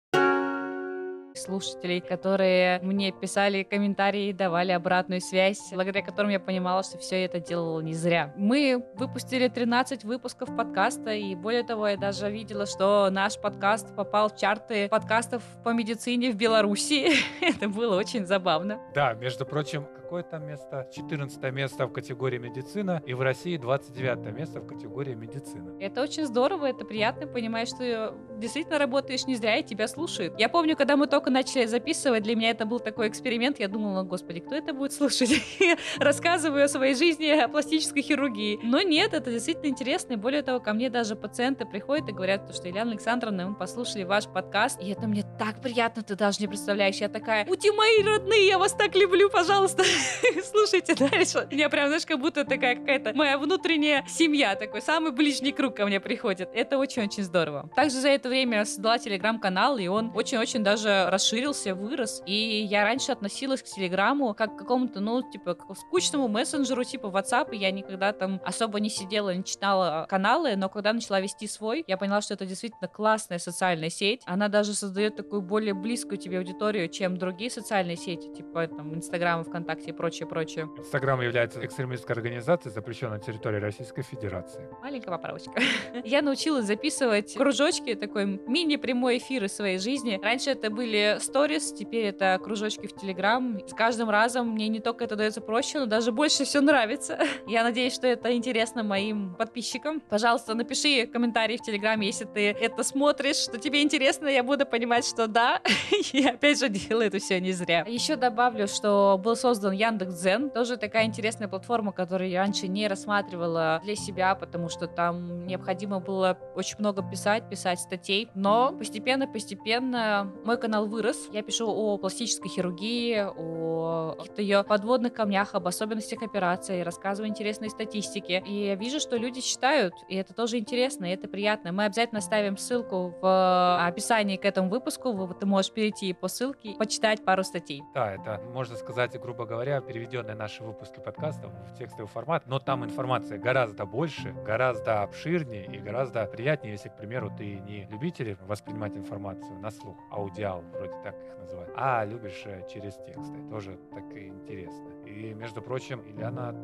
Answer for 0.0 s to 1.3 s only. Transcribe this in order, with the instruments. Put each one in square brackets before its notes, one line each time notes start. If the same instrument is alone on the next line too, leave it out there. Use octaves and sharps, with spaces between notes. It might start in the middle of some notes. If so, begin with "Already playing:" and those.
[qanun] C#4 A#4 [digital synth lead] F#4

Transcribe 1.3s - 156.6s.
слушателей, которые мне писали писали комментарии, давали обратную связь, благодаря которым я понимала, что все это делала не зря. Мы выпустили 13 выпусков подкаста, и более того, я даже видела, что наш подкаст попал в чарты подкастов по медицине в Беларуси. это было очень забавно. Да, между прочим, какое там место? 14 место в категории медицина, и в России 29 место в категории медицина. Это очень здорово, это приятно, понимаешь, что действительно работаешь не зря, и тебя слушают. Я помню, когда мы только начали записывать, для меня это был такой эксперимент я думала, господи, кто это будет слушать? Рассказываю о своей жизни, о пластической хирургии. Но нет, это действительно интересно. И более того, ко мне даже пациенты приходят и говорят, что Ильяна Александровна, мы послушали ваш подкаст, и это мне так приятно, ты даже не представляешь. Я такая, ути мои родные, я вас так люблю, пожалуйста, слушайте дальше. Я прям, знаешь, как будто такая какая-то моя внутренняя семья, такой самый ближний круг ко мне приходит. Это очень-очень здорово. Также за это время создала телеграм-канал, и он очень-очень даже расширился, вырос. И я раньше относилась к Телеграму как к какому-то, ну, типа, к скучному мессенджеру, типа WhatsApp, и я никогда там особо не сидела, не читала каналы, но когда начала вести свой, я поняла, что это действительно классная социальная сеть. Она даже создает такую более близкую тебе аудиторию, чем другие социальные сети, типа там Инстаграм, ВКонтакте и прочее, прочее. Инстаграм является экстремистской организацией, запрещенной на территории Российской Федерации. Маленькая поправочка. Я научилась записывать кружочки, такой мини-прямой эфир из своей жизни. Раньше это были сторис, теперь это кружочки в Телеграм. С каждым разом мне не только это дается проще, но даже больше все нравится. Я надеюсь, что это интересно моим подписчикам. Пожалуйста, напиши комментарий в Телеграме, если ты это смотришь, что тебе интересно, я буду понимать, что да. И опять же делаю это все не зря. Еще добавлю, что был создан Яндекс.Дзен, тоже такая интересная платформа, которую я раньше не рассматривала для себя, потому что там необходимо было очень много писать, писать статей. Но постепенно-постепенно мой канал вырос. Я пишу о пластической хирургии, о каких-то ее подводных камнях, об особенностях операции, рассказываю интересные статистики. И я вижу, что люди читают, и это тоже интересно, и это приятно. Мы обязательно ставим ссылку в описании к этому выпуску, ты можешь перейти по ссылке, почитать пару статей. Да, это, можно сказать, грубо говоря, переведенные наши выпуски подкастов в текстовый формат, но там информация гораздо больше, гораздо обширнее и гораздо приятнее, если, к примеру, ты не любитель воспринимать информацию на слух, аудиал, вроде так их называют, а любишь э, через тексты. Тоже так и интересно. И, между прочим, Ильяна